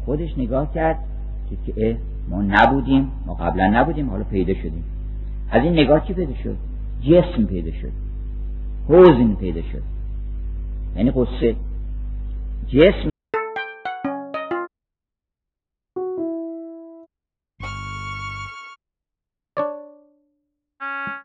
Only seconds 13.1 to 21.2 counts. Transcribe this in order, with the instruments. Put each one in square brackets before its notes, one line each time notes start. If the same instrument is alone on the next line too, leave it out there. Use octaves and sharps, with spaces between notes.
[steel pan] A4
G5
F#5
C#4
D#5
F4
[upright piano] F#4
E4
[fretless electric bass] G1 [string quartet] C#6 F6
[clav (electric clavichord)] D4 C#5 D5
[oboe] C#4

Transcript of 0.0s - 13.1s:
خودش نگاه کرد که ما نبودیم ما قبلا نبودیم حالا پیدا شدیم. از این نگاه چی پیدا شد؟ جسم پیدا شد. حوزن پیدا شد. یعنی قصه. جسم